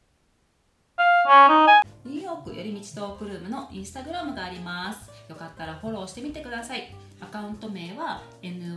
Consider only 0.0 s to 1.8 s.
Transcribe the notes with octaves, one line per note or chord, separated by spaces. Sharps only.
F5
C#4
D#4
G#5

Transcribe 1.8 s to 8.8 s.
ニューヨークよりみちトークルームのインスタグラムがありますよかったらフォローしてみてくださいアカウント名は ny.